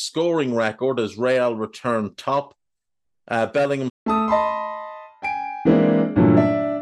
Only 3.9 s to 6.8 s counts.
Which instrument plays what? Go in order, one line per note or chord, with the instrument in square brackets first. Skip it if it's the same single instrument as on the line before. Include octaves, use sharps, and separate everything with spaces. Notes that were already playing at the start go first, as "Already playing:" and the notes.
[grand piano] A3 A5 D#6
D#5 A5 B5 C6
G5 G#5 D7
E3 G#3 A#3 C4 D4 E4
G2 A#2 D3 E3 F#3 A3
D4 D5 E5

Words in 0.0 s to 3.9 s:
scoring record as Real return top. Uh, Bellingham